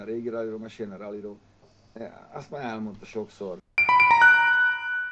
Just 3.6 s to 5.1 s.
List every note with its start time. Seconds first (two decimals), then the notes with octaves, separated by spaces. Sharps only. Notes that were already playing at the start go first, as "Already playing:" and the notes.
3.78 D7
3.89 B5
4.00 D7
4.11 A#5
4.22 F#6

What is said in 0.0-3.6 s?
régi rallyról, meséljen a rallyról. Eh, Azt már elmondta sokszor.